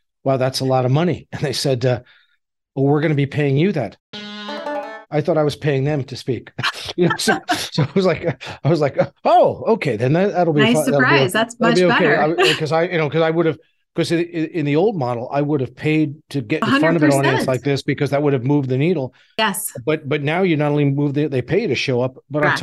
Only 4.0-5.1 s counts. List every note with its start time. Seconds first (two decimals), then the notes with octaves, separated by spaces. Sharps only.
4.14 G#3
4.48 D4
4.57 E4
4.66 D4
4.75 G#3
4.83 A3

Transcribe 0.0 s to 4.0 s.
"Wow, that's a lot of money," and they said. Uh, well, we're going to be paying you that.